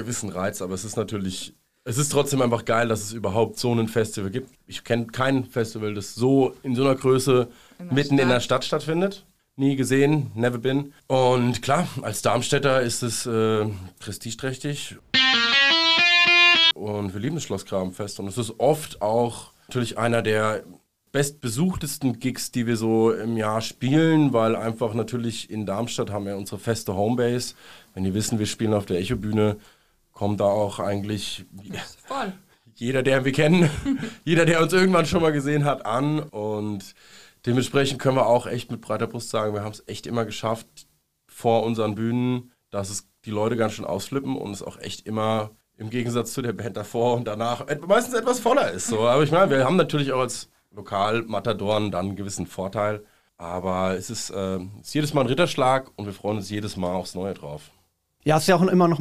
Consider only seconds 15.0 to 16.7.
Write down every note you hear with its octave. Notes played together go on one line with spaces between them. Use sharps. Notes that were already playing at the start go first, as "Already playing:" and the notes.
C4
A#3
C#4
E4
F4
F4
E4